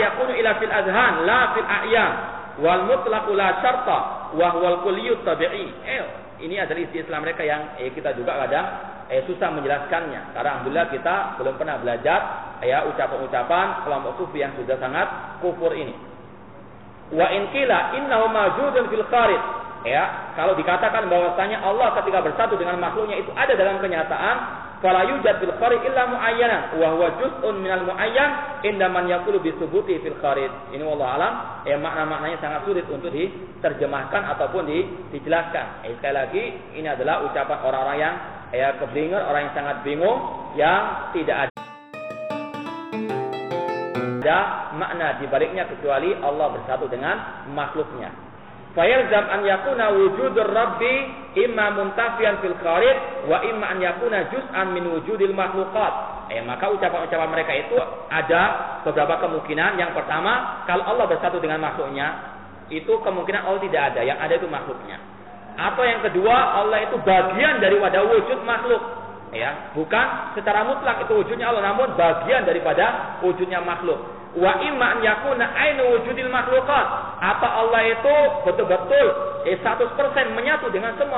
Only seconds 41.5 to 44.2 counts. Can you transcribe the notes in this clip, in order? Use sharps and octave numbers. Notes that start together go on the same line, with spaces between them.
D4
D#5
D#5
D4
D4
E4
A3
C3
E5
F3
A4
B2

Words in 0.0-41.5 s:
yakunu ila fil azhan, la fil a'yan. Wal mutlaqu la syarta wa huwal kulliyut tabi'i. Eh, ini adalah istilah mereka yang eh, kita juga kadang eh, susah menjelaskannya. Karena alhamdulillah kita belum pernah belajar ya ucapan-ucapan kelompok sufi yang sudah sangat kufur ini. Wa in qila innahu fil kharij. Ya, kalau dikatakan bahwasanya Allah ketika bersatu dengan makhluknya itu ada dalam kenyataan, fala yujad fil kharij illa muayyanan wa huwa juz'un minal muayyan inda man yaqulu bi subuti fil kharij. Ini wallahu alam, ya makna-maknanya sangat sulit untuk diterjemahkan ataupun di, dijelaskan. Eh, sekali lagi ini adalah ucapan orang-orang yang ya kebingungan, orang yang sangat bingung yang tidak